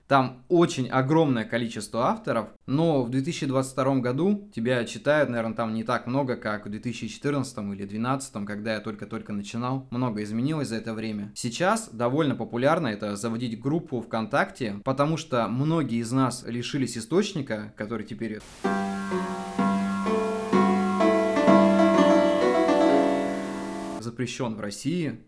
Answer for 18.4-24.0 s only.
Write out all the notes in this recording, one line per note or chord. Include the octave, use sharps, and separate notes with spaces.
G2 G4
F#3
G2
A3
G2 F#4
A3 E4
D4
G2 E4
E4
F#3 D4
E4
B3 F#4
E4
D4
E4
C#3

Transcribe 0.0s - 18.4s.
Там очень огромное количество авторов, но в 2022 году тебя читают, наверное, там не так много, как в 2014 или 2012, когда я только-только начинал. Много изменилось за это время. Сейчас довольно популярно это заводить группу ВКонтакте, потому что многие из нас лишились источника, который теперь